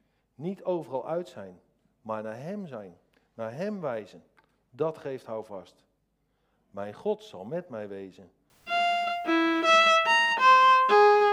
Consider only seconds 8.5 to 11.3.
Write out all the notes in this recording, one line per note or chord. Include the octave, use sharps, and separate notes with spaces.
F5
E4
E5
A#5
C5
G#4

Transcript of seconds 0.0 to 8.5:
Niet overal uit zijn, maar naar Hem zijn. naar Hem wijzen. Dat geeft houvast. Mijn God zal met mij wezen,